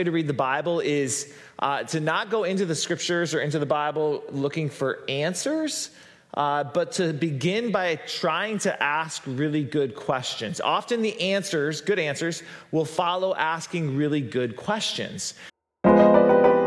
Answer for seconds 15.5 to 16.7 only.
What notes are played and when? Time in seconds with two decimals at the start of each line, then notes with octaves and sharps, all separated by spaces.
15.84 F3 G#3 B3 C5 D#5
15.99 C5 D#5
16.14 B4 D5
16.29 G4 B4
16.44 G4 B4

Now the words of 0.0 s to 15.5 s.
to read the Bible is to not go into the scriptures or into the Bible looking for answers uh, but to begin by trying to ask really good questions. Often the answers, good answers, will follow asking really good questions.